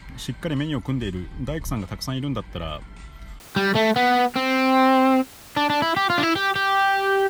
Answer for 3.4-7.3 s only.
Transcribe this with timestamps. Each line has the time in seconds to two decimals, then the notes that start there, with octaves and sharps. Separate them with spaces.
3.56 G3
3.75 A3
3.96 B3
4.36 C4
5.56 D4
5.70 D4
5.82 E4
5.97 G4
6.10 F4
6.18 D4
6.23 E4
6.35 G4
6.56 G4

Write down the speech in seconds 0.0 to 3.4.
しっかりメニューを組んでいる。大工さんがたくさんいるんだったら